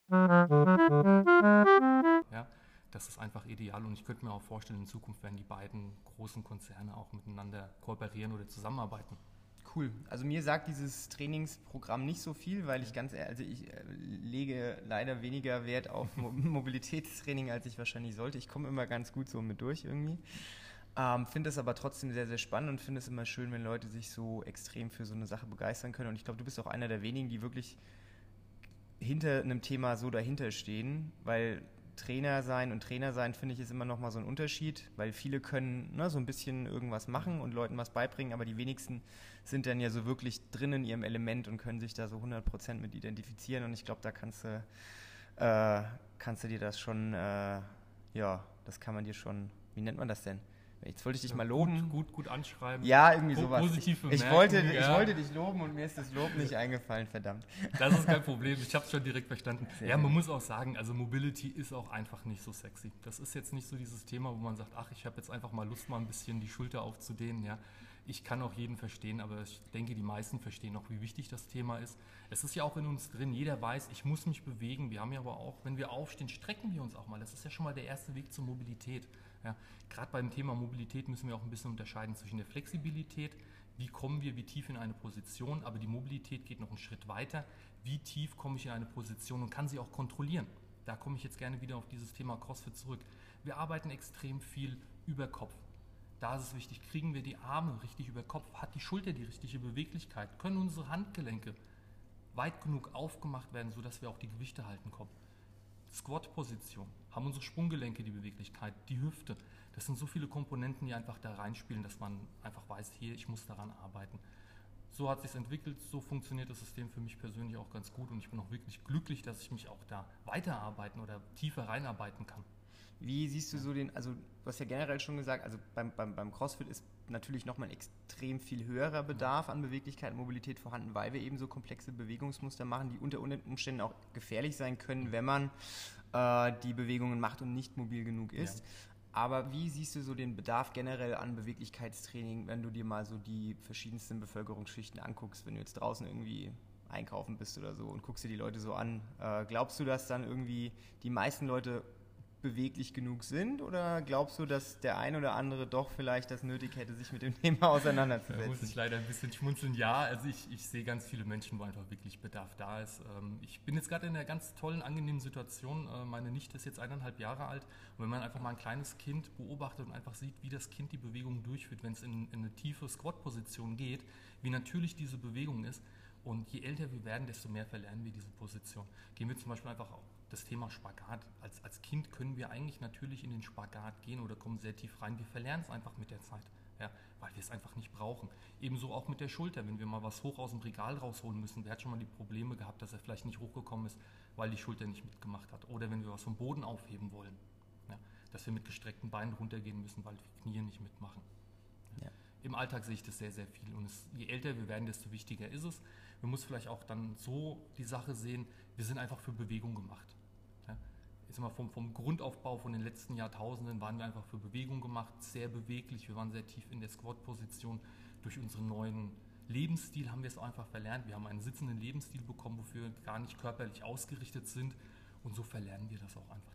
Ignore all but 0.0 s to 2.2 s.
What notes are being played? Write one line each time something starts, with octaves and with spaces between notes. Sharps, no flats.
F#3
F3
D3
F#3
E4
D3
G3
F4
G#3
G4
C4
E4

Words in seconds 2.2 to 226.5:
Ja. Das ist einfach ideal und ich könnte mir auch vorstellen, in Zukunft werden die beiden großen Konzerne auch miteinander kooperieren oder zusammenarbeiten. Cool. Also mir sagt dieses Trainingsprogramm nicht so viel, weil ich ganz also ich äh, lege leider weniger Wert auf Mobilitätstraining, als ich wahrscheinlich sollte. Ich komme immer ganz gut so mit durch irgendwie. Ähm, finde es aber trotzdem sehr, sehr spannend und finde es immer schön, wenn Leute sich so extrem für so eine Sache begeistern können. Und ich glaube, du bist auch einer der wenigen, die wirklich hinter einem Thema so dahinter stehen, weil Trainer sein und Trainer sein, finde ich, ist immer noch mal so ein Unterschied, weil viele können ne, so ein bisschen irgendwas machen und Leuten was beibringen, aber die wenigsten sind dann ja so wirklich drin in ihrem Element und können sich da so 100% mit identifizieren und ich glaube, da kannst du, äh, kannst du dir das schon, äh, ja, das kann man dir schon, wie nennt man das denn? Jetzt wollte ich dich mal loben. Gut, gut, gut anschreiben. Ja, irgendwie sowas. Positiv ich, ich, wollte, ja. ich wollte dich loben und mir ist das Lob nicht eingefallen, verdammt. Das ist kein Problem, ich habe es schon direkt verstanden. Sehr ja, man muss auch sagen, also Mobility ist auch einfach nicht so sexy. Das ist jetzt nicht so dieses Thema, wo man sagt, ach, ich habe jetzt einfach mal Lust, mal ein bisschen die Schulter aufzudehnen. Ja. Ich kann auch jeden verstehen, aber ich denke, die meisten verstehen auch, wie wichtig das Thema ist. Es ist ja auch in uns drin, jeder weiß, ich muss mich bewegen. Wir haben ja aber auch, wenn wir aufstehen, strecken wir uns auch mal. Das ist ja schon mal der erste Weg zur Mobilität. Ja, Gerade beim Thema Mobilität müssen wir auch ein bisschen unterscheiden zwischen der Flexibilität, wie kommen wir wie tief in eine Position, aber die Mobilität geht noch einen Schritt weiter. Wie tief komme ich in eine Position und kann sie auch kontrollieren? Da komme ich jetzt gerne wieder auf dieses Thema CrossFit zurück. Wir arbeiten extrem viel über Kopf. Da ist es wichtig, kriegen wir die Arme richtig über Kopf, hat die Schulter die richtige Beweglichkeit, können unsere Handgelenke weit genug aufgemacht werden, sodass wir auch die Gewichte halten kommen. Squat-Position, haben unsere Sprunggelenke die Beweglichkeit, die Hüfte. Das sind so viele Komponenten, die einfach da reinspielen, dass man einfach weiß, hier, ich muss daran arbeiten. So hat sich entwickelt, so funktioniert das System für mich persönlich auch ganz gut und ich bin auch wirklich glücklich, dass ich mich auch da weiterarbeiten oder tiefer reinarbeiten kann. Wie siehst du so den, also du hast ja generell schon gesagt, also beim, beim, beim CrossFit ist natürlich nochmal ein extrem viel höherer Bedarf an Beweglichkeit und Mobilität vorhanden, weil wir eben so komplexe Bewegungsmuster machen, die unter Umständen auch gefährlich sein können, wenn man äh, die Bewegungen macht und nicht mobil genug ist. Ja. Aber wie siehst du so den Bedarf generell an Beweglichkeitstraining, wenn du dir mal so die verschiedensten Bevölkerungsschichten anguckst, wenn du jetzt draußen irgendwie einkaufen bist oder so und guckst dir die Leute so an? Äh, glaubst du, dass dann irgendwie die meisten Leute beweglich genug sind? Oder glaubst du, dass der ein oder andere doch vielleicht das nötig hätte, sich mit dem Thema auseinanderzusetzen? Da muss ich leider ein bisschen schmunzeln. Ja, also ich, ich sehe ganz viele Menschen, wo einfach wirklich Bedarf da ist. Ähm, ich bin jetzt gerade in einer ganz tollen, angenehmen Situation. Äh, meine Nichte ist jetzt eineinhalb Jahre alt. Und wenn man einfach mal ein kleines Kind beobachtet und einfach sieht, wie das Kind die Bewegung durchführt, wenn es in, in eine tiefe Squat-Position geht, wie natürlich diese Bewegung ist, und je älter wir werden, desto mehr verlernen wir diese Position. Gehen wir zum Beispiel einfach das Thema Spagat. Als, als Kind können wir eigentlich natürlich in den Spagat gehen oder kommen sehr tief rein. Wir verlernen es einfach mit der Zeit, ja, weil wir es einfach nicht brauchen. Ebenso auch mit der Schulter, wenn wir mal was hoch aus dem Regal rausholen müssen. Wer hat schon mal die Probleme gehabt, dass er vielleicht nicht hochgekommen ist, weil die Schulter nicht mitgemacht hat? Oder wenn wir was vom Boden aufheben wollen, ja, dass wir mit gestreckten Beinen runtergehen müssen, weil die Knie nicht mitmachen. Ja. Im Alltag sehe ich das sehr, sehr viel. Und es, je älter wir werden, desto wichtiger ist es. Man muss vielleicht auch dann so die Sache sehen, wir sind einfach für Bewegung gemacht jetzt mal vom, vom Grundaufbau von den letzten Jahrtausenden waren wir einfach für Bewegung gemacht, sehr beweglich. Wir waren sehr tief in der Squat-Position. Durch unseren neuen Lebensstil haben wir es einfach verlernt. Wir haben einen sitzenden Lebensstil bekommen, wofür wir gar nicht körperlich ausgerichtet sind. Und so verlernen wir das auch einfach.